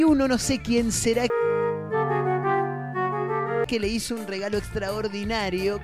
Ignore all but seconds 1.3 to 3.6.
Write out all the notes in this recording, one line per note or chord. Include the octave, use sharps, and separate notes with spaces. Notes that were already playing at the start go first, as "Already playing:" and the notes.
Already playing: G#4 A#4
G#2 D#3 G#3
C#3 F#3 B3 G4 A4
F#4 G#4
F#4
C#3 F#3 B3 F4 G4
C#3 F#3 A#3 F#4
F#4 G#4
G4 A4
C#3 F#3 A#3 G#4 A#4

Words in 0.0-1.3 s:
uno, no sé quién será,